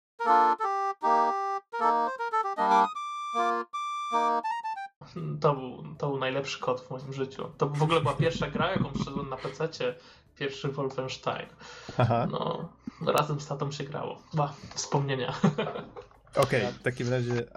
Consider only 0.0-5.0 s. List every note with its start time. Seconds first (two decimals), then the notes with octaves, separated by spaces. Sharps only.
0.20 A#4
0.25 A#3 D4 F4 A4
0.60 A4
0.64 G4
1.02 A#3 D#4 G4
1.73 A#4
1.80 A#3 D#4 A4
2.06 C5
2.19 A#4
2.32 A4
2.44 G4
2.57 G3 A#3 D4 D#5
2.71 D6
2.83 D#6
2.95 D6
3.34 A#3 F4
3.74 D6
4.12 A#3 D#4
4.44 A5
4.51 A#5
4.64 A5
4.76 G5